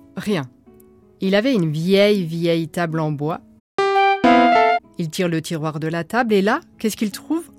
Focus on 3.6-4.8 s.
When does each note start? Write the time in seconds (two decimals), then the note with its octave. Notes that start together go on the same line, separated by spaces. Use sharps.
3.78 G4
3.95 G5
4.24 B3 C4 E4 F5
4.52 A4 E5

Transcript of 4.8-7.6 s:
Il tire le tiroir de la table et là, qu'est-ce qu'il trouve?